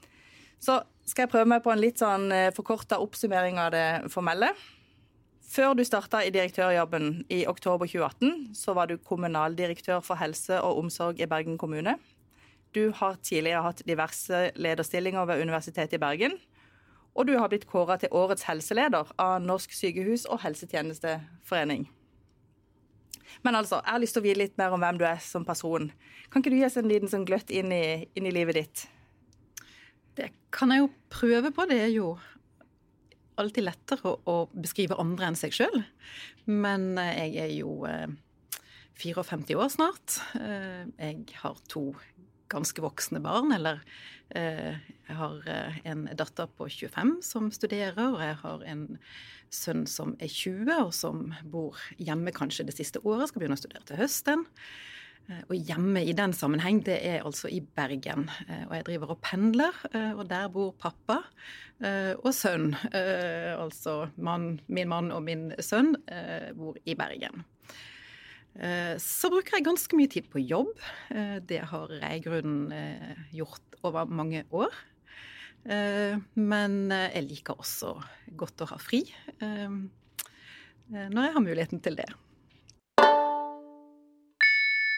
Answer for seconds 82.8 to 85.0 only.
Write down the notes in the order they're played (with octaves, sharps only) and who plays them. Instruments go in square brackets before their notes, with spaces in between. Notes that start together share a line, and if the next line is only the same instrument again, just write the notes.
[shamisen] D4 A4
[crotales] A6 C#7